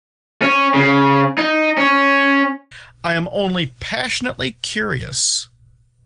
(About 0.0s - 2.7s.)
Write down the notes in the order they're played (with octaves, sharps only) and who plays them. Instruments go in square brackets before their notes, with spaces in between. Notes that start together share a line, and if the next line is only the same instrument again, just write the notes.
[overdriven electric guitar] C#4
C#3
D#4
C#4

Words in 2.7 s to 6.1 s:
I am only passionately curious.